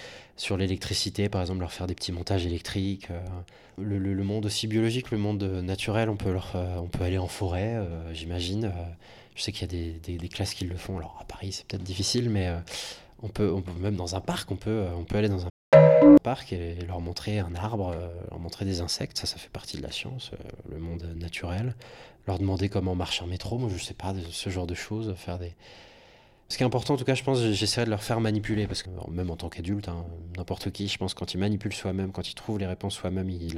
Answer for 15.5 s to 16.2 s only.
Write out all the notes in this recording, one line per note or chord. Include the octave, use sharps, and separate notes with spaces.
D#3 C#5 D#5
D4